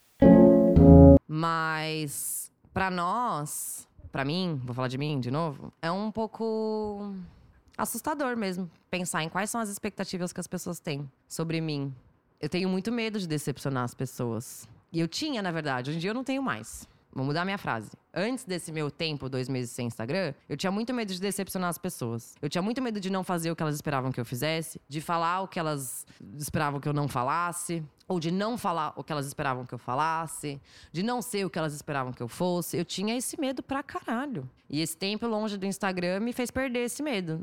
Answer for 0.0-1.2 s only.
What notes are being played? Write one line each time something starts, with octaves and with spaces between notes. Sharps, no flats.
F3 A3 C#4
E2 C#3